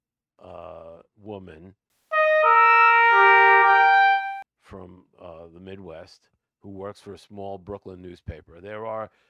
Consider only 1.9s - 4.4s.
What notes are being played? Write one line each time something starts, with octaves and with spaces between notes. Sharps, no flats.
D#5
A#4 E6
G4
G5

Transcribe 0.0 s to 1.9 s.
uh, woman